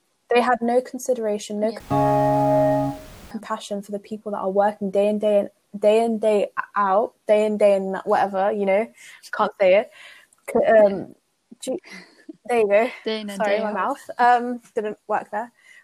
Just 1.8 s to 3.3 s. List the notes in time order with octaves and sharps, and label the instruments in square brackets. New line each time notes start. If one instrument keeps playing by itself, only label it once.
[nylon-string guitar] C#3 [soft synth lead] D#5 [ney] G#5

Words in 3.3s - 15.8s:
compassion for the people that are working day in day in day in day out, day in day in whatever you know. Can't say it. Um, you- there you go. Day in Sorry, day my out. mouth um, didn't work there.